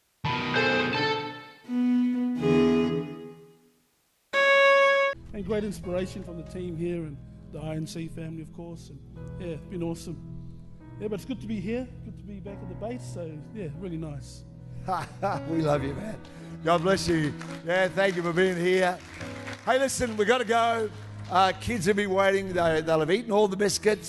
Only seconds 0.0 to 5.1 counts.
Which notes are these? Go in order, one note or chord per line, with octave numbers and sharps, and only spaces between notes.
B2 D#3 A5 B5
G#4 A4 C5
D3 A4 A5
B3
E2 D3 G#4
C#5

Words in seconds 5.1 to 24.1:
and great inspiration from the team here and the INC family, of course. And yeah, it's been awesome. Yeah, but it's good to be here. Good to be back at the base. So yeah, really nice. we love you, man. God bless you. Yeah, thank you for being here. Hey, listen, we got to go. Uh, kids will be waiting. They, they'll have eaten all the biscuits.